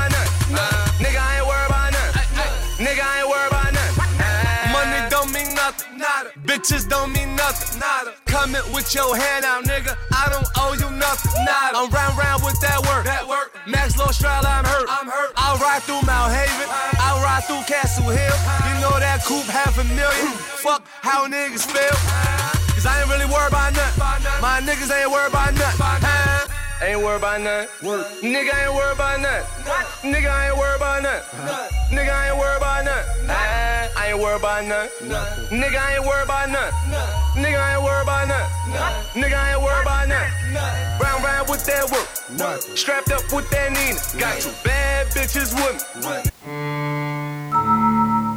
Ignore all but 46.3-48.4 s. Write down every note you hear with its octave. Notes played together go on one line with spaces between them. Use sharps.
D3
D2 A2 A#5 E6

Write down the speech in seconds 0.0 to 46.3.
nothing. Nada. Coming with your hand out, nigga. I don't owe you nothing. Nada. I'm round round with that work. That work. Max Low Stroud, I'm hurt. I'm hurt. I'll ride through Mott Haven. I'll ride through Castle Hill. You know that coupe half a million. Fuck how niggas feel. Cause I ain't really worried about nothing. My niggas ain't worried about nothing. Ain't worried about nothing. Nigga ain't worried about nothing. Nigga ain't worried about nothing. Nigga ain't worried about nothing. I I ain't worried about nothing. Nigga ain't worried about nothing. Nigga I ain't worried about nothing. Nigga I ain't worried about nothing. Round round with that work. Strapped up with that Nina. Got two bad bitches with me.